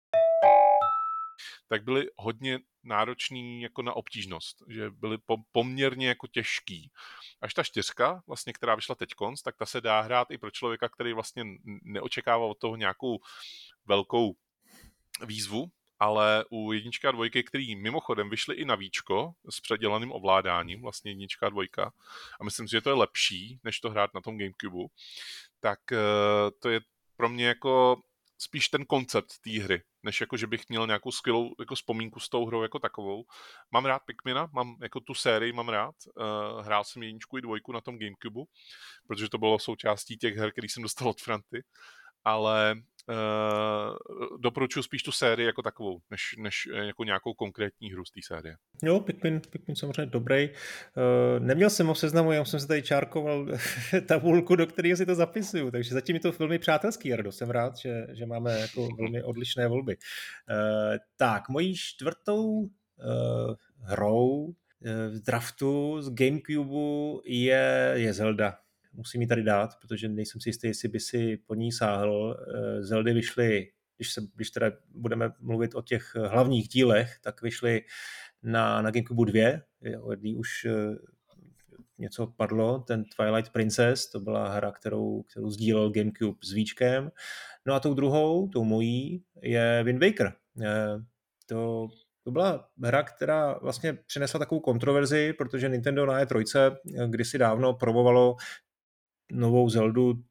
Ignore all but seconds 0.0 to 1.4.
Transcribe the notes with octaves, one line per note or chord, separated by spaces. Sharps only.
E5
D5 G5 G#5
E6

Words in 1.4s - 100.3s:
tak byly hodně náročný jako na obtížnost, že byly poměrně jako těžký. Až ta čtyřka, vlastně, která vyšla teď konc, tak ta se dá hrát i pro člověka, který vlastně neočekává od toho nějakou velkou výzvu, ale u jednička a dvojky, který mimochodem vyšly i na víčko s předělaným ovládáním, vlastně jednička a dvojka, a myslím si, že to je lepší, než to hrát na tom Gamecube, tak eh, to je pro mě jako spíš ten koncept té hry, než jako, že bych měl nějakou skvělou jako vzpomínku s tou hrou jako takovou. Mám rád Pikmina, mám jako tu sérii mám rád, uh, hrál jsem jedničku i dvojku na tom Gamecube, protože to bylo součástí těch her, který jsem dostal od Franty, ale Uh, doporučuji spíš tu sérii jako takovou, než, než eh, jako nějakou konkrétní hru z té série. Jo, Pikmin, Pikmin samozřejmě dobrý. Uh, neměl jsem ho seznamu, já jsem se tady čárkoval tabulku, do které si to zapisuju, takže zatím je to velmi přátelský, Jardo. Jsem rád, že, že máme jako velmi odlišné volby. Uh, tak, mojí čtvrtou uh, hrou v draftu z Gamecube je, je Zelda musím ji tady dát, protože nejsem si jistý, jestli by si po ní sáhl. Eh, Zeldy vyšly, když, se, když teda budeme mluvit o těch hlavních dílech, tak vyšly na, na Gamecube 2, o jedný už eh, něco padlo, ten Twilight Princess, to byla hra, kterou, kterou sdílel Gamecube s Víčkem. No a tou druhou, tou mojí, je Wind Waker. Eh, to, to byla hra, která vlastně přinesla takovou kontroverzi, protože Nintendo na E3 kdysi dávno probovalo novou Zeldu